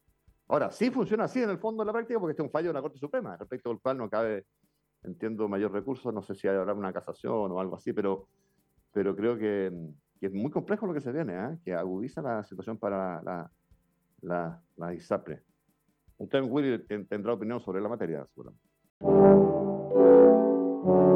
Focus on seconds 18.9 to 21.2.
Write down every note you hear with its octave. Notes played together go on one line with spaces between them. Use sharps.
E2 D3 G3
F#3 A3 C#4 G4 B4
F#2 D3 F#3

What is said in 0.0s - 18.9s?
Ahora, sí funciona así en el fondo de la práctica porque este es un fallo de la Corte Suprema, respecto al cual no cabe, entiendo, mayor recurso, no sé si habrá una casación o algo así, pero, pero creo que, es muy complejo lo que se viene, ¿eh? que agudiza la situación para la, la, la ISAPRE. Usted, Willy, tendrá opinión sobre la materia, seguramente.